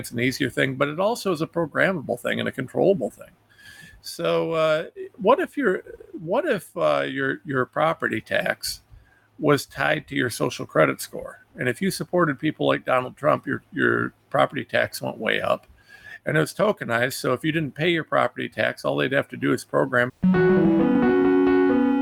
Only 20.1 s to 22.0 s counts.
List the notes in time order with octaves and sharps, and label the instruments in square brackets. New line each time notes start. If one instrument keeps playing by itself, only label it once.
[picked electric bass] F#3
[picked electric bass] E3 [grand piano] F#4
[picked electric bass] G3
[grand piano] E3
[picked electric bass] G3
[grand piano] B3 [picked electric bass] C#4
[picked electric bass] C#4
[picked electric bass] B3 [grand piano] F#4
[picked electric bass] C#4
[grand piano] F#4
F#4
B3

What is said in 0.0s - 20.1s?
It's an easier thing, but it also is a programmable thing and a controllable thing. So, uh, what if your what if uh, your your property tax was tied to your social credit score? And if you supported people like Donald Trump, your your property tax went way up and it was tokenized. So if you didn't pay your property tax, all they'd have to do is program